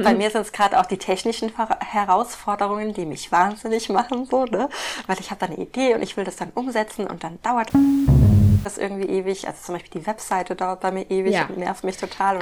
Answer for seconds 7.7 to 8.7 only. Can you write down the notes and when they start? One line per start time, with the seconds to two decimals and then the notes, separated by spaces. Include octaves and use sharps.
7.75 C#4
8.08 C#2 B2
8.23 F#1 G#2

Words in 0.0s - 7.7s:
bei mir sind es gerade auch die technischen Herausforderungen, die mich wahnsinnig machen, so, ne? Weil ich habe da eine Idee und ich will das dann umsetzen und dann dauert